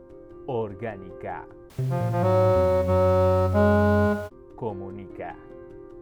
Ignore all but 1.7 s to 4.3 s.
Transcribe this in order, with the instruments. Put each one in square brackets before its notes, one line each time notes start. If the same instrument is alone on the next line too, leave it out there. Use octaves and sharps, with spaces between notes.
[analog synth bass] C3
[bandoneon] F3
[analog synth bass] A#2
[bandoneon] F3
[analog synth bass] G#2 [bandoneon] F#3
[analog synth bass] F2
[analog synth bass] F#2 [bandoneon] F#3
[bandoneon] G#3